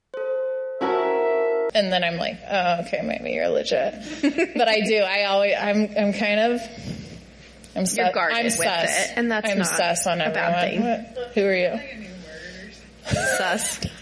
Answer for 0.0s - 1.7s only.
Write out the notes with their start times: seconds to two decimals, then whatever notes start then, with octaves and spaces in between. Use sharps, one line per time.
0.14 A4 C5
0.81 C#4 E4 F#4 A#4 E5 A5 C#6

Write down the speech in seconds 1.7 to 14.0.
And then I'm like, oh, okay, maybe you're legit. but I do, I always, I'm, I'm kind of, I'm sus. You're guarded I'm with sus. it, and that's I'm not sus on a everyone. bad thing. What- Who are you? Like a new word or something. Sus.